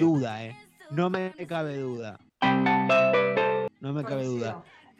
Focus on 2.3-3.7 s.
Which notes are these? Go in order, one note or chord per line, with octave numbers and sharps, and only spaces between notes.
C3 G3 C4 G5 B5
F#5 A5
C5 E5
B4 D5
A4 C5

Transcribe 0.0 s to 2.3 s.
duda, eh. No me cabe duda.